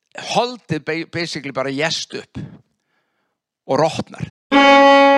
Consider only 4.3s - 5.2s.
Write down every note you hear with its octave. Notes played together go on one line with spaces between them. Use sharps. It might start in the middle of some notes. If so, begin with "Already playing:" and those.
C#4